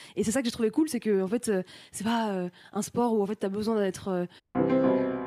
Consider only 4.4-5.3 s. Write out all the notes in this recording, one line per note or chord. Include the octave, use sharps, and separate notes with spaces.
C2 C3 E3
C4
C2 B2